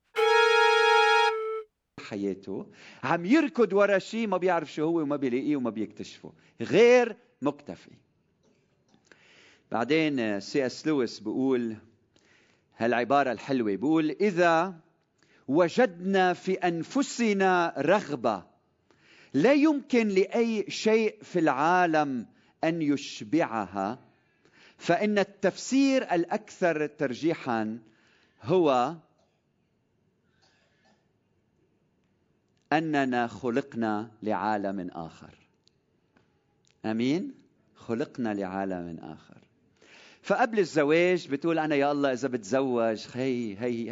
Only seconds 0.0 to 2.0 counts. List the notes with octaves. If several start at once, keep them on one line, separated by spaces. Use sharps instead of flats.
A4 A#4 G#5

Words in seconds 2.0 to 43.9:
حياته. عم يركض ورا شيء ما بيعرف شو هو وما بيلاقيه وما بيكتشفه. غير مكتفي. بعدين سي إس لويس بيقول هالعبارة الحلوة بيقول إذا وجدنا في أنفسنا رغبة لا يمكن لأي شيء في العالم أن يشبعها فإن التفسير الأكثر ترجيحا هو أننا خلقنا لعالم آخر. آمين؟ خلقنا لعالم آخر. فقبل الزواج بتقول أنا يا الله إذا بتزوج هي هي